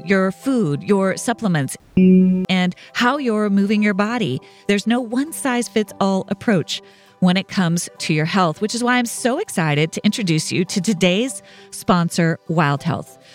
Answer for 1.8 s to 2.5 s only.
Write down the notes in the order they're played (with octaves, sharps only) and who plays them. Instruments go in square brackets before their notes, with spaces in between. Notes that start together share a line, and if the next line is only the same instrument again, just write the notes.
[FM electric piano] F#3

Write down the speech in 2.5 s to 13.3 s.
and how you're moving your body. There's no one size fits all approach when it comes to your health, which is why I'm so excited to introduce you to today's sponsor, Wild Health.